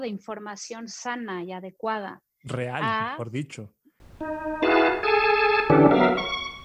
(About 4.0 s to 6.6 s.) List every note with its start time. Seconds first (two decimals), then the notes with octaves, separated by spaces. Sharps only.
4.21 D#4
4.63 E4 F#4 G#4 B4 F5 A5
5.03 G#4 A4 G#5 A5
5.70 D3 E3 C#4 D4 G4 A4
5.91 F#3 B3 A#4 E5 F5
6.17 C#6